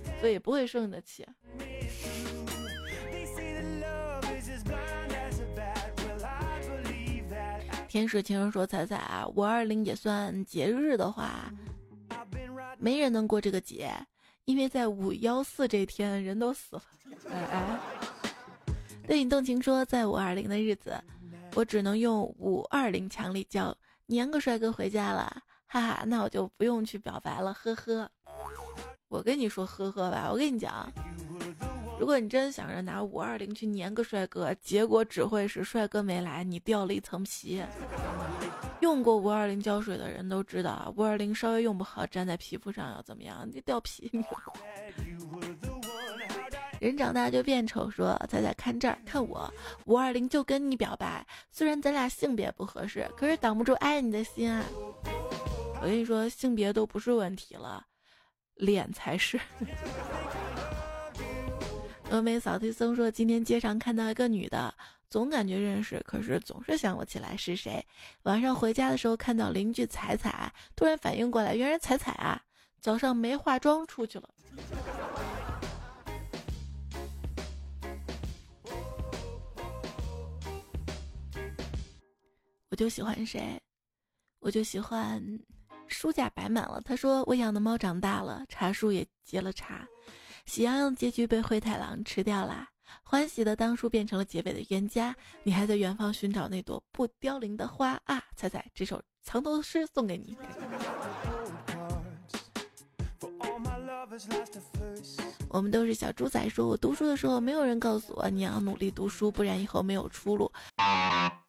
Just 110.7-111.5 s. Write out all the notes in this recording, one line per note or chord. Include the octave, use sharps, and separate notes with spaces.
G2
F#2
F2